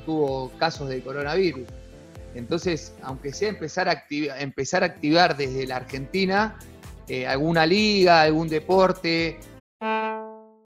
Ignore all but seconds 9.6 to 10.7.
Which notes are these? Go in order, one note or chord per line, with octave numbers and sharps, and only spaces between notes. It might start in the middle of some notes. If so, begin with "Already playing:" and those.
A3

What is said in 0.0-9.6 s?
tuvo casos de coronavirus. Entonces, aunque sea empezar a, acti- empezar a activar desde la Argentina eh, alguna liga, algún deporte,